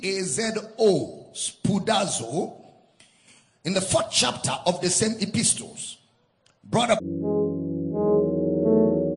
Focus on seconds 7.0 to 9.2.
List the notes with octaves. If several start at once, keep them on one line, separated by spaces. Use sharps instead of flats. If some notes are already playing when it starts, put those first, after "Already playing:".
Already playing: F#2 E3
G#3
E2 D#3 F#3 G#3
A3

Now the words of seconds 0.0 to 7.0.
A Z O. Spoudazo. In the fourth chapter of the same epistles, Brother